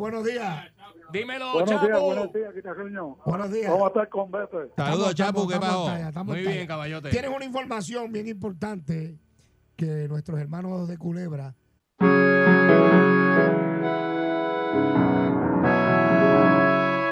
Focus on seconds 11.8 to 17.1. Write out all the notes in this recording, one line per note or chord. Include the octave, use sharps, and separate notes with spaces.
C#3 F#3 C#4 G#4 C#5 G#5
C#3 F#3
E3 G#3
E3
C#3 F#3
E3 G#3
E4 B4 F#5
G#2 C#3
F#2 B2
F#2
E2
F#2
F#2 B2 E4 C#5 E5 G#5
B2 E3
C#3 F#3
C#3 F#3
G#2 C#3
C#3 F#3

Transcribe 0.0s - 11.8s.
buenos días. Dímelo, Buenos días, Chapu. buenos días, Quitajeño. Buenos días. ¿Cómo está el convete? Saludos, Estamos- Chapu, ¿qué pasó? Muy bien, caballote. Tienes una información bien importante que nuestros hermanos de Culebra